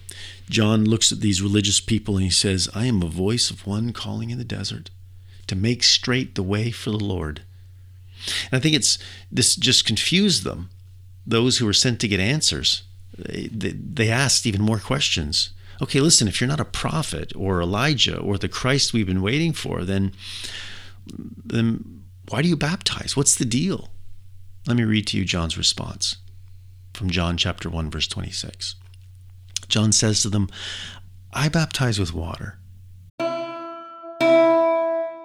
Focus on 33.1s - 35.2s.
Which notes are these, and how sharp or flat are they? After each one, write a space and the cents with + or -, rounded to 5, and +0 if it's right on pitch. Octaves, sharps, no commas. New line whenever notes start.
E4 +25
E4 +0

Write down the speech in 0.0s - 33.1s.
John looks at these religious people and he says, I am a voice of one calling in the desert to make straight the way for the Lord. And I think it's this just confused them, those who were sent to get answers. They, they asked even more questions. Okay, listen, if you're not a prophet or Elijah or the Christ we've been waiting for, then, then why do you baptize? What's the deal? Let me read to you John's response from John chapter 1 verse 26. John says to them, I baptize with water,